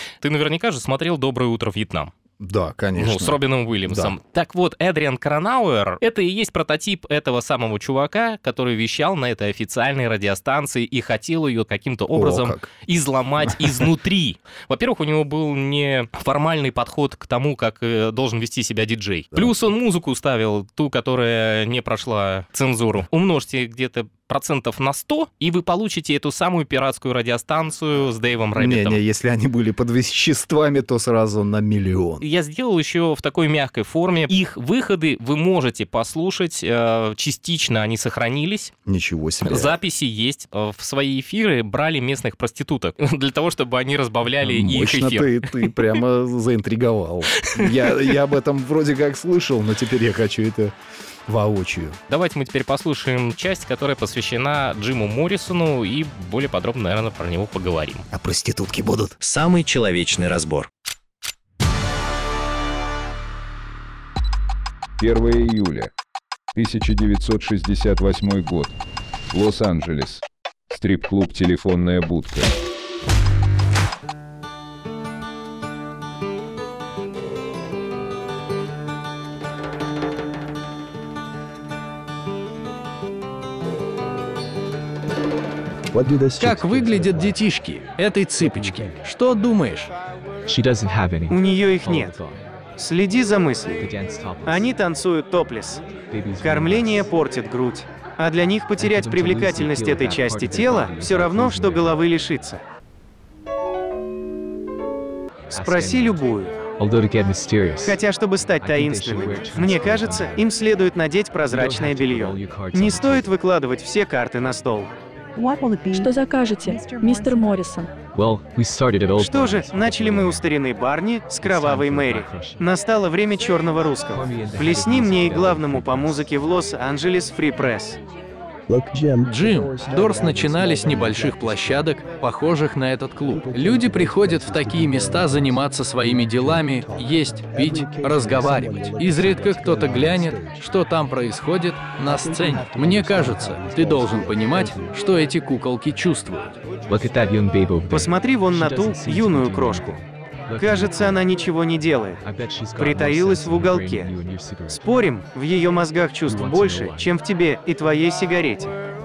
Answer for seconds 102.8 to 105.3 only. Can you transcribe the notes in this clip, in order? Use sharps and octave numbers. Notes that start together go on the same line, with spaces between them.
G#3
D#4
C#5 E5
A5
F#4 G#5
F#5
E5
A3 C5 D#5
D#4
G#4
C5
C#4 A4 C#5
F#4